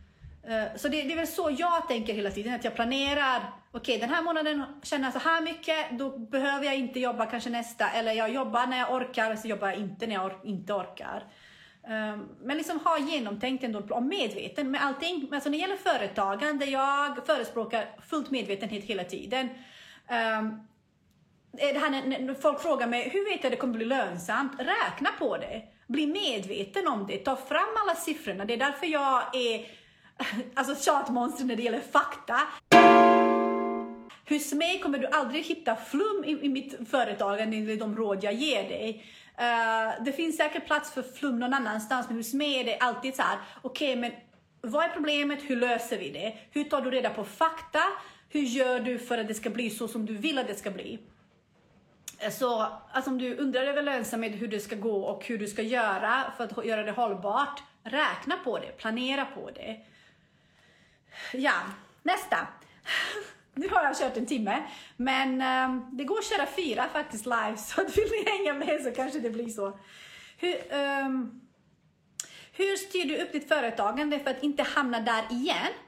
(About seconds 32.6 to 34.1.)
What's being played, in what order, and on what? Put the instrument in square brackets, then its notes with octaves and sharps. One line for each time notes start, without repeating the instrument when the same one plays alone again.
[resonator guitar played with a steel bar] A3 A#3 E4 F4 G4 C#5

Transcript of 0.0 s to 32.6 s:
Uh, så det, det är väl så jag tänker hela tiden, att jag planerar okej den här månaden tjänar jag så här mycket, då behöver jag inte jobba kanske nästa, eller jag jobbar när jag orkar, så jobbar jag inte när jag or inte orkar. Um, men liksom ha genomtänkt ändå och medveten med allting. Alltså när det gäller företagande, jag förespråkar fullt medvetenhet hela tiden. Um, det här när, när folk frågar mig, hur vet jag att det kommer bli lönsamt? Räkna på det. Bli medveten om det. Ta fram alla siffrorna. Det är därför jag är alltså tjatmonster när det gäller fakta.